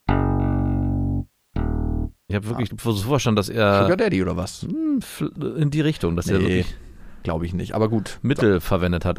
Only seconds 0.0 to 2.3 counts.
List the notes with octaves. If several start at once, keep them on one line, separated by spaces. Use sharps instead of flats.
F#1
D#1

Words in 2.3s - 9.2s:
Ich habe wirklich so verstanden, dass Sugar er Daddy oder was? hm, in die Richtung, dass er Nee, wirklich glaube ich nicht. Aber gut. Mittel verwendet hat.